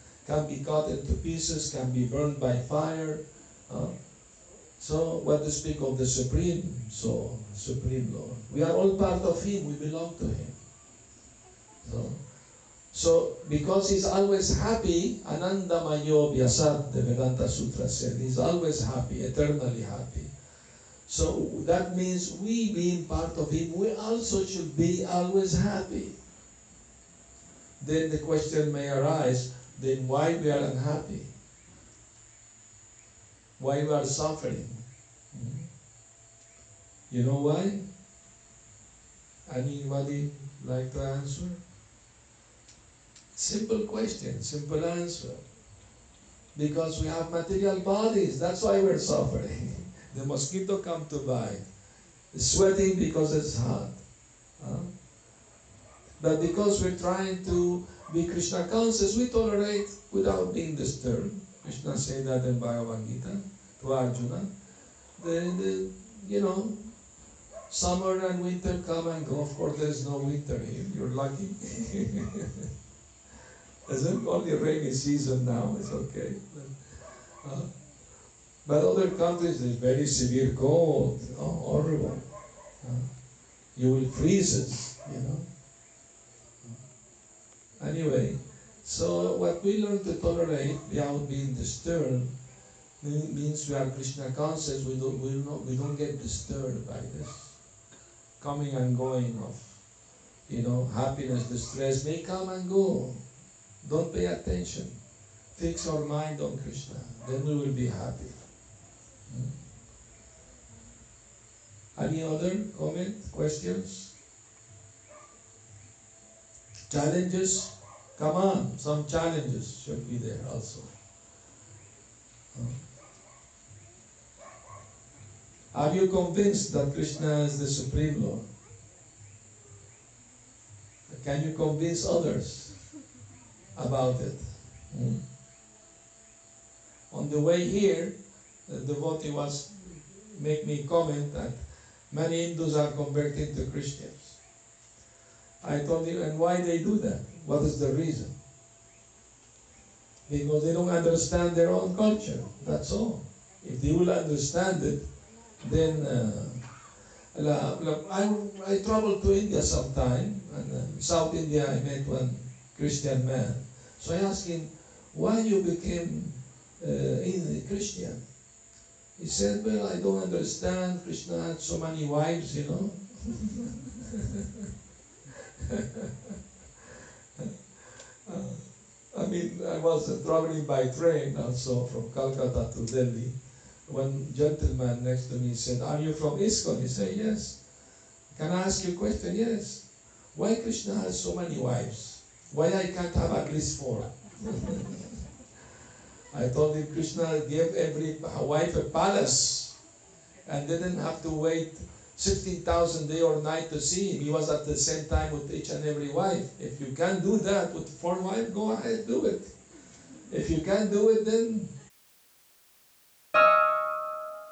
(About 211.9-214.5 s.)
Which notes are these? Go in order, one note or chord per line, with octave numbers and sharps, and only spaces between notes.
D#5 G#5 C#6 E6 F6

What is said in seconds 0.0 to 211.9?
Can be cut into pieces, can be burned by fire. Uh, so, what to speak of the Supreme Soul, Supreme Lord? We are all part of Him, we belong to Him. So, so because He's always happy, Ananda Mayo Vyasat, the Vedanta Sutra said, He's always happy, eternally happy. So that means we being part of Him, we also should be always happy. Then the question may arise, then why we are unhappy? Why we are suffering? Hmm? You know why? Anybody like to answer? Simple question, simple answer. Because we have material bodies, that's why we're suffering. The mosquito come to bite. It's sweating because it's hot. Huh? But because we're trying to be Krishna conscious, we tolerate without being disturbed. Krishna said that in Bhagavad Gita to Arjuna. The, the, you know, Summer and winter come and go. Of course, there's no winter here. You're lucky. There's only rainy season now. It's okay. But, uh, but other countries, there's very severe cold. Oh, horrible. Uh, you will freeze it, you know. Anyway, so what we learn to tolerate without being disturbed means we are Krishna conscious. We don't, we don't, we don't get disturbed by this coming and going of, you know, happiness, distress may come and go. Don't pay attention. Fix our mind on Krishna. Then we will be happy. Hmm. Any other comment, questions? Challenges? Come on, some challenges should be there also. Hmm. Are you convinced that Krishna is the Supreme Lord? Can you convince others about it? Hmm? On the way here, the devotee was make me comment that many Hindus are converting to Christians. I told him, and why they do that? What is the reason? Because they don't understand their own culture. That's all. If they will understand it, then uh, I, I traveled to India sometime, and uh, South India I met one Christian man. So I asked him, why you became uh, a Christian? He said, well, I don't understand. Krishna had so many wives, you know. uh, I mean, I was uh, traveling by train also from Calcutta to Delhi one gentleman next to me said, Are you from ISKCON? He said, Yes. Can I ask you a question? Yes. Why Krishna has so many wives? Why I can't have at least four? I told him Krishna gave every wife a palace and didn't have to wait 16,000 day or night to see him. He was at the same time with each and every wife. If you can't do that with four wives, go ahead, and do it. If you can't do it, then